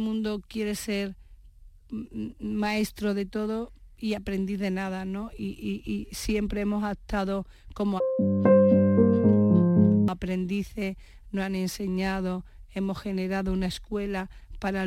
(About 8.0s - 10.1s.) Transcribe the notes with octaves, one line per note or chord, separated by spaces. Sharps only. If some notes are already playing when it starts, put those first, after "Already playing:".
Already playing: C5
G2
G2 C5
G2
A#3
G#2
F3
G#2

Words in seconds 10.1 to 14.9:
aprendices, nos han enseñado, hemos generado una escuela para